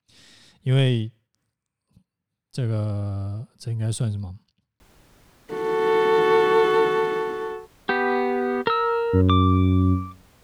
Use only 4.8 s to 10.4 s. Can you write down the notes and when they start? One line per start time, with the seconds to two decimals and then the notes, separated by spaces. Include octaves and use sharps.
5.53 F#4 A4
7.89 B3 G4
8.67 A#4 E6
9.13 F#2
9.30 D6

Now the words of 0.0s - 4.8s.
因为这个这应该算什么？